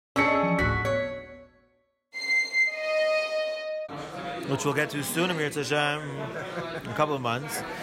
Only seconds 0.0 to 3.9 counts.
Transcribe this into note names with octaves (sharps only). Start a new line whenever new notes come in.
C#4 D4 G#4 E6 C#7
D#5
E3 F3 G#5
G1 D2 A2 F#4 B6
B3 C#5
C7
D#5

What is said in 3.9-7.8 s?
which we'll get to soon, Amir Hashem, in a couple of months.